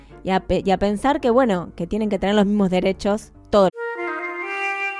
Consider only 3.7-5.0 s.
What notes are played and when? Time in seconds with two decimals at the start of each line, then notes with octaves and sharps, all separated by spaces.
3.74 A#4
3.97 F4
4.07 D#4
4.19 F4
4.42 G4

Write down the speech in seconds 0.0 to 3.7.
y a, y a pensar que, bueno, que tienen que tener los mismos derechos todos